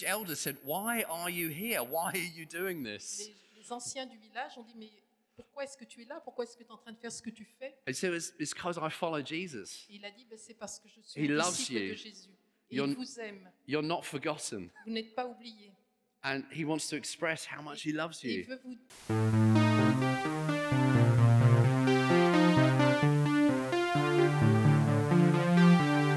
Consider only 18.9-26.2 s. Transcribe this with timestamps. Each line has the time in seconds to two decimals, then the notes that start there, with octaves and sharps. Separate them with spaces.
19.09 A2
19.33 A2
19.55 D#4
19.79 C3
20.02 G4
20.25 D#3
20.49 D4
20.72 C3
20.95 A#2
21.18 A#2
21.41 C3
21.64 C3
21.87 G4
22.10 F3
22.33 D#4
22.57 C3
22.79 D4
23.02 D3
23.26 D4
23.49 C3
23.72 F4
23.95 D3
24.19 G4
24.42 A2
24.65 D3
24.87 D3
25.11 F3
25.34 F3
25.57 G4
25.80 D3